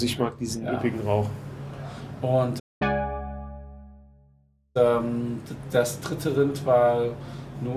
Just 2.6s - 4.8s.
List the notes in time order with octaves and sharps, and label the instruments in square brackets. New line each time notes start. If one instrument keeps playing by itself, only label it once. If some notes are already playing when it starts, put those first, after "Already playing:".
[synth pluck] C#2 G#3 D5 F#5 G#5 D6